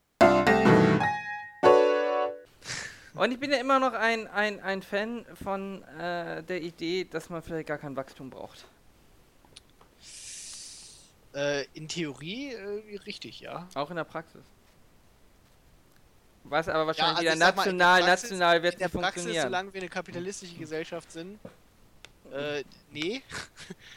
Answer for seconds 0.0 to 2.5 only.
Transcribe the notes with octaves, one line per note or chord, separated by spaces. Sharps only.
C2 D4 F4 E5 C6
C2 A3 G4 A#6 E7
G2 B2 D#3 E3 A3
G#5 A#6
D4 F#4 A4 B4 C#5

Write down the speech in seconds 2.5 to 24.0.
Und ich bin ja immer noch ein, ein, ein Fan von äh, der Idee, dass man vielleicht gar kein Wachstum braucht. Äh, in Theorie äh, richtig, ja. Auch in der Praxis. Was aber wahrscheinlich also wieder sag mal, national, Praxis- national wird in der nicht Praxis, funktionieren. solange wir eine kapitalistische Gesellschaft sind, äh, nee.